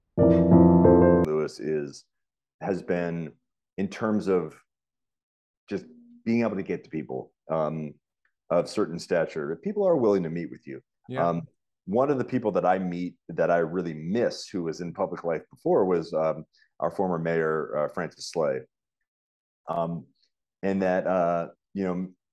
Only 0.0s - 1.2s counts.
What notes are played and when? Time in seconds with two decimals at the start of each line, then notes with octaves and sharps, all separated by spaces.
0.18 F2 E3 A#4 D5
0.51 F2 E3
0.84 F2 E3 A4 C5
1.01 A4 C5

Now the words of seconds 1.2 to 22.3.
Louis is has been in terms of just being able to get to people um, of certain stature. People are willing to meet with you. Yeah. Um, one of the people that I meet that I really miss, who was in public life before, was um, our former mayor uh, Francis Slay. Um, and that uh, you know,